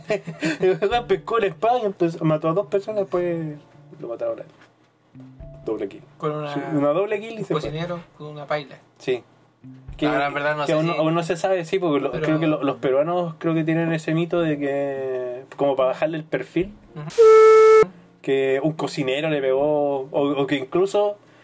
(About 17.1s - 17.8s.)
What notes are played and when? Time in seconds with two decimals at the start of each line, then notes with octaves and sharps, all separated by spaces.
17.18 A#4
17.22 A4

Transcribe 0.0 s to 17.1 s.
el pescó la espada y empezó- mató a dos personas, después lo mataron a él. Doble kill. Con una, Sí, una doble kill y un se fue. cocinero con una paila. Sí. Ahora, en verdad, no que sé aún, si- aún no se sabe, sí, porque lo- Pero- creo que lo- los peruanos creo que tienen ese mito de que, como para bajarle el perfil,